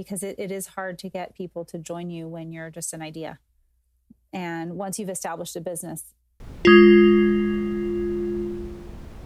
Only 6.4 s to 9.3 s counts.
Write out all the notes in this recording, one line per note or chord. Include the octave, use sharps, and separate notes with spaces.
G#3 F4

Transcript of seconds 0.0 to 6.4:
Because it, it is hard to get people to join you when you're just an idea. And once you've established a business,